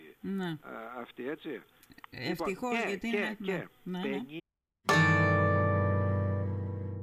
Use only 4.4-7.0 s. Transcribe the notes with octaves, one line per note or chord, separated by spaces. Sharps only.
G2 B2 D#3 E3 A3 D5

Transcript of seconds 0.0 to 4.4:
ναι. ε, αυτή έτσι. Ευτυχώς λοιπόν, γιατί και, είναι... Και, ναι, ναι.